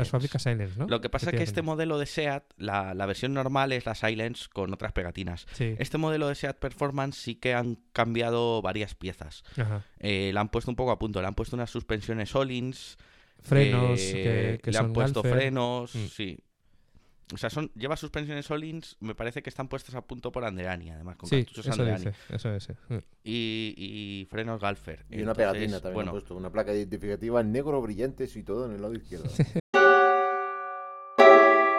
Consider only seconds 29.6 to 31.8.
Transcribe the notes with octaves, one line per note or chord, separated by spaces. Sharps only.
G4 C#5 F#5
E4 G4 C#5 E5